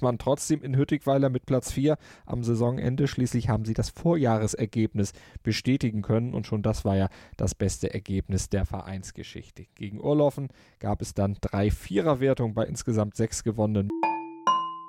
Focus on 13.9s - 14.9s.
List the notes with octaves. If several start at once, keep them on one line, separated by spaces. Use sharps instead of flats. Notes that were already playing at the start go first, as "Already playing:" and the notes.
Already playing: E4
A5
C6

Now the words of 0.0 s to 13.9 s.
man trotzdem in Hüttigweiler mit Platz 4 am Saisonende. Schließlich haben sie das Vorjahresergebnis bestätigen können und schon das war ja das beste Ergebnis der Vereinsgeschichte. Gegen Urlaufen gab es dann drei Viererwertungen bei insgesamt sechs gewonnenen